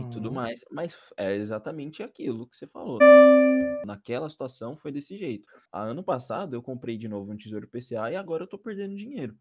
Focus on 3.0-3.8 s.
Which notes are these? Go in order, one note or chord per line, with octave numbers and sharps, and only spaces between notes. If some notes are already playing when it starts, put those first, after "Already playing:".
Already playing: C4 D5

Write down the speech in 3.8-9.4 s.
Naquela situação foi desse jeito. Ano passado eu comprei de novo um Tesouro PCA e agora eu tô perdendo dinheiro.